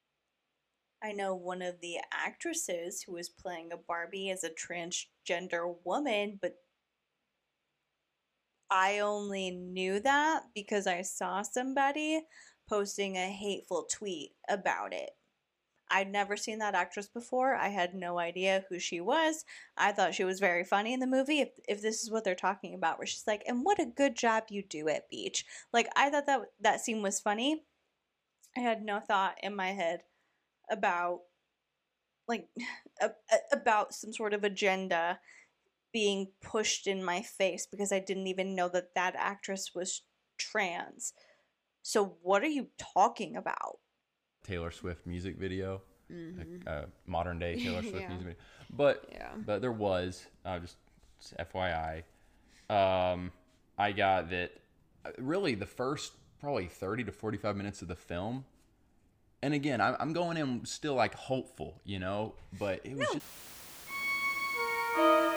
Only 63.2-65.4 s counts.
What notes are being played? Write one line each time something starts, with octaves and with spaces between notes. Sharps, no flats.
C#6
A#4
E4 D#5